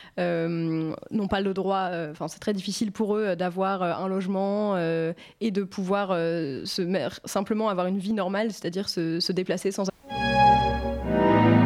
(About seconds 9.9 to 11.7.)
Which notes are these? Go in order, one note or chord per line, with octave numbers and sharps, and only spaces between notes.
C2 A#2 G3 A#3 C#4 G#5
A2 E3 G3 B3 D#4